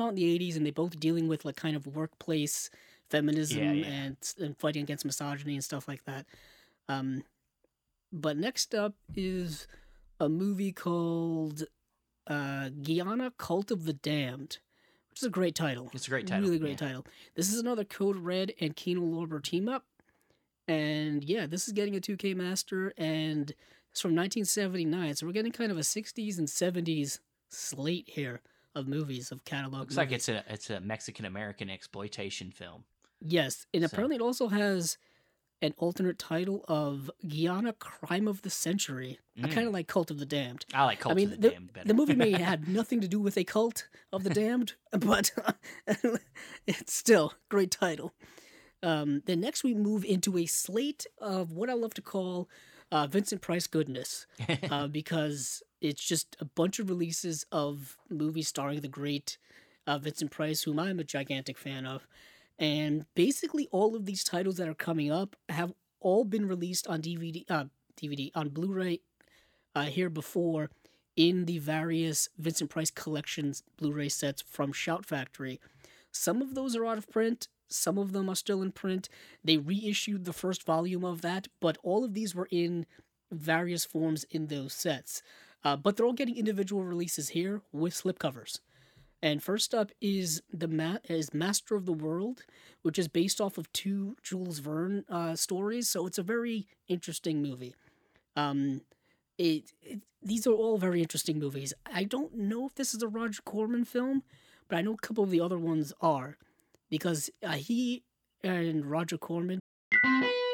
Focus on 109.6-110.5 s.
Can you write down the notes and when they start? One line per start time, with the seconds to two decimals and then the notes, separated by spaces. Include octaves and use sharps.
109.92 F#6 B6 C7
110.04 C4
110.23 B4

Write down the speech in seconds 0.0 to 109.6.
out in the '80s, and they both dealing with like kind of workplace feminism Yeah, yeah. And, and fighting against misogyny and stuff like that. Um, but next up is a movie called uh, Guyana Cult of the Damned, which is a great title. It's a great title. Really great yeah. title. This is another Code Red and Kino Lorber team up. And yeah, this is getting a 2K master and it's from 1979. So we're getting kind of a 60s and 70s slate here of movies of catalog. Looks like it's a it's a Mexican American exploitation film. Yes, and So- apparently it also has an alternate title of Guyana Crime of the Century. I Mm. kind of like Cult of the Damned. I like Cult I mean, of the, the, Damned better. the movie may had nothing to do with a cult of the damned, but it's still a great title. Um, then next we move into a slate of what I love to call uh, Vincent Price goodness, uh, because it's just a bunch of releases of movies starring the great uh, Vincent Price, whom I'm a gigantic fan of. And basically, all of these titles that are coming up have all been released on DVD, uh, DVD on Blu-ray uh, here before in the various Vincent Price collections Blu-ray sets from Shout Factory. Some of those are out of print. Some of them are still in print. They reissued the first volume of that, but all of these were in various forms in those sets. Uh, but they're all getting individual releases here with slipcovers. And first up is the Ma- is Master of the World, which is based off of two Jules Verne uh, stories. So it's a very interesting movie. Um, it, it these are all very interesting movies. I don't know if this is a Roger Corman film, but I know a couple of the other ones are, because uh, he and Roger Corman,